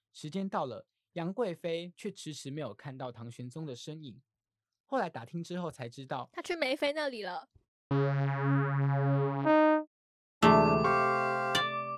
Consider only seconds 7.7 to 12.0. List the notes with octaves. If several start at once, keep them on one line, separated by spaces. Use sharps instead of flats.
C#3
D#4
D2 C3 E3 G#3 A3 D4 D6
G4 C5 F5 C#6
D5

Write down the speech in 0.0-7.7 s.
时间到了，杨贵妃却迟迟没有看到唐玄宗的身影。后来打听之后才知道，他去梅妃那里了，